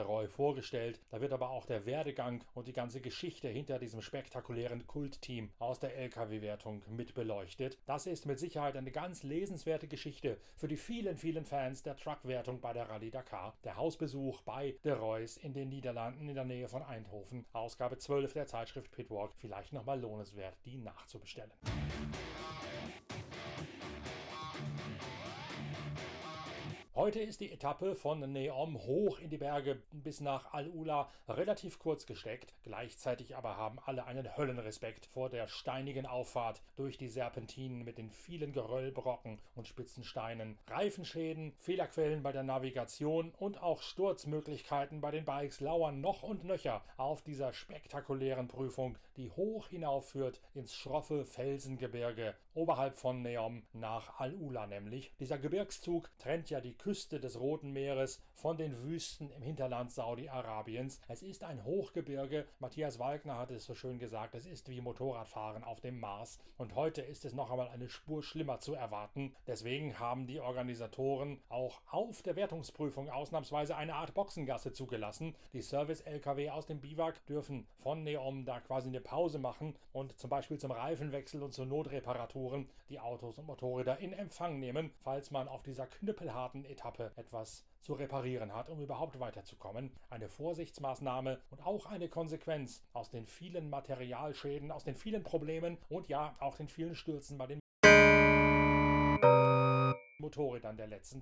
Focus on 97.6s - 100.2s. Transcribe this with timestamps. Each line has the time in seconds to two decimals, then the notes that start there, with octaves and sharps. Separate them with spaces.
97.84 D2 G#3 D4 B5 G6 B6 C#7 D7
99.23 C3 B4 D5 A#5 D#6